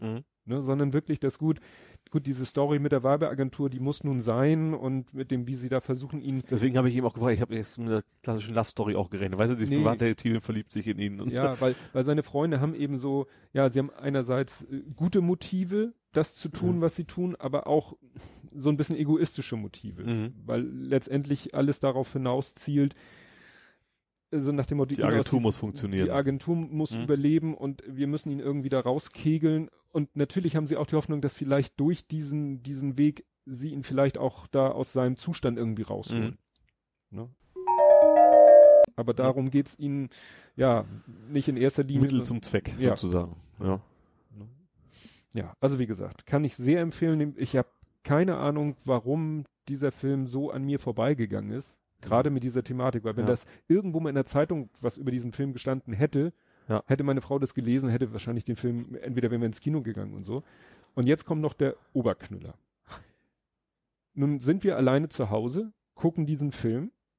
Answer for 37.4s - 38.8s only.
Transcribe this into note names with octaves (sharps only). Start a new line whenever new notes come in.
F#4
G#5 A#5
D5 E5
D#5
D#4 D#5
D#5 F5
C5
D5 E5
F4 D5 E5
D#5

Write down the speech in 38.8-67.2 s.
Aber darum geht's ihnen, ja, nicht in erster Linie. Mittel zum Zweck, Ja. sozusagen. Ja. ja, also wie gesagt, kann ich sehr empfehlen. Ich habe keine Ahnung, warum dieser Film so an mir vorbeigegangen ist. Gerade mit dieser Thematik, weil wenn Ja. das irgendwo mal in der Zeitung was über diesen Film gestanden hätte, Ja. hätte meine Frau das gelesen, hätte wahrscheinlich den Film, entweder wären wir ins Kino gegangen und so. Und jetzt kommt noch der Oberknüller. Nun sind wir alleine zu Hause, gucken diesen Film.